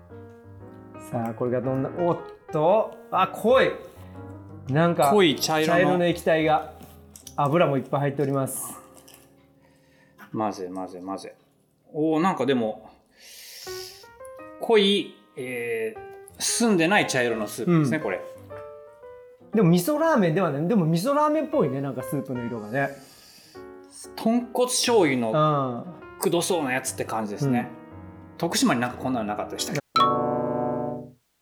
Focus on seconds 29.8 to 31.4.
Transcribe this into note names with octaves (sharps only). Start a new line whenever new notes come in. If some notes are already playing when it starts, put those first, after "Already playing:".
F2 B2 D3 C#6 E6